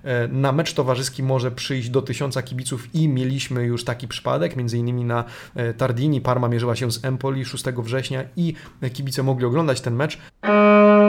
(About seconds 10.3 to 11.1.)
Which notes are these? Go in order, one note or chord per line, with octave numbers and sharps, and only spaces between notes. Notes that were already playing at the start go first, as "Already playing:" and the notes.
G#3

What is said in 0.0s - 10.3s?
na mecz towarzyski może przyjść do tysiąca kibiców i mieliśmy już taki przypadek, między innymi na Tardini, Parma mierzyła się z Empoli 6 września i kibice mogli oglądać ten mecz.